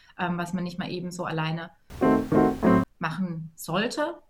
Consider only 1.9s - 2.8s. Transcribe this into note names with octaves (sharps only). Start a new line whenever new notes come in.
D#3 A3 C4 F#4
D#3 A3 C4 F#4
A2 F#3 C4